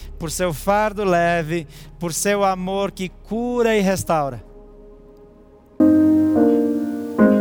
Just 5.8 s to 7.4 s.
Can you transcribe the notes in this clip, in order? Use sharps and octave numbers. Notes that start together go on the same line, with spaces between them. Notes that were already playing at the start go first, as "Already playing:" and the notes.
Already playing: C4 D#4
A#3 D4
G#3 C4